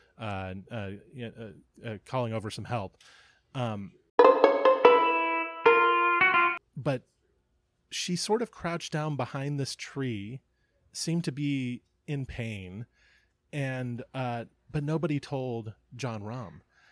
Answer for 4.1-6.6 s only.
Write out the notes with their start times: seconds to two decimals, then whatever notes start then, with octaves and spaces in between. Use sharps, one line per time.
4.19 B4
4.24 C5
4.44 C#5
4.65 C5
4.85 E4 B4
5.66 F4 A#4
6.21 F#4
6.34 F4